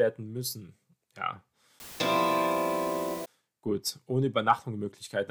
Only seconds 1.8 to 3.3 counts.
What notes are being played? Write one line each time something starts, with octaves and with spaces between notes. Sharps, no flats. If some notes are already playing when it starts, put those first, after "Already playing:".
F3 G3 B3 C4 E4